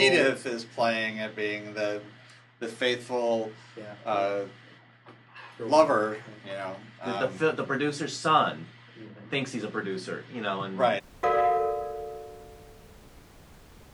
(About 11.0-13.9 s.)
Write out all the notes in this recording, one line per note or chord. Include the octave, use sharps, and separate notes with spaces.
F#4 A4 A#4 D5 F5